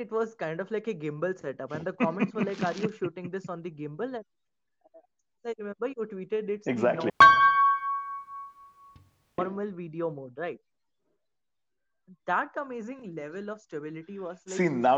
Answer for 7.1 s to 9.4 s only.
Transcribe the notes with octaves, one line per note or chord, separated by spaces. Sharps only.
C#6 G6